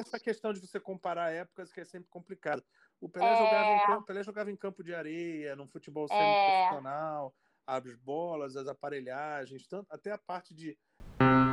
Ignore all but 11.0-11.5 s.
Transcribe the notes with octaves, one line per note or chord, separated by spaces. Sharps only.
C3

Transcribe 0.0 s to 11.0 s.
essa questão de você comparar épocas que é sempre complicado. O Pelé, É. jogava, em campo, Pelé jogava em campo de areia, num futebol semi-profissional, as bolas, as aparelhagens, tanto, até a parte de,